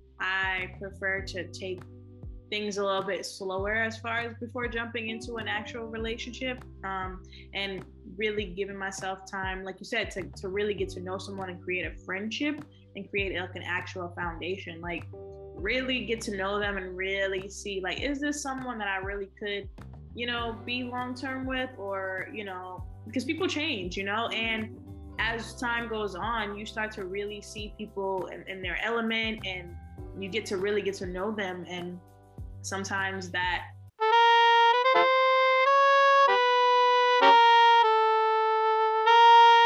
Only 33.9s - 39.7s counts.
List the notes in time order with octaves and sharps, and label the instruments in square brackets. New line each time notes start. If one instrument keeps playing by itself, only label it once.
[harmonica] A4
A#4
B4
C5
F4 A4 C5
C#5
G4 B4
C#4 G4 A#4
A4
A#4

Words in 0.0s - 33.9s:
I prefer to take things a little bit slower as far as before jumping into an actual relationship um, and really giving myself time like you said to, to really get to know someone and create a friendship and create like an actual foundation like really get to know them and really see like is this someone that i really could you know be long term with or you know because people change you know and as time goes on you start to really see people in, in their element and you get to really get to know them and sometimes that